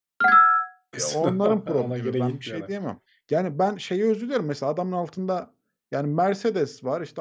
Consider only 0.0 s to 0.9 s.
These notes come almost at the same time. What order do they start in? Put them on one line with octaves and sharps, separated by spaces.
F6 F#5 G#6 E6